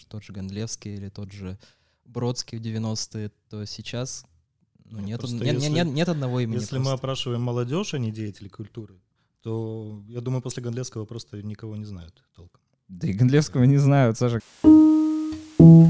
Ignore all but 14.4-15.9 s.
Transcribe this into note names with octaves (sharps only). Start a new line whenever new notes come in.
D#4
E3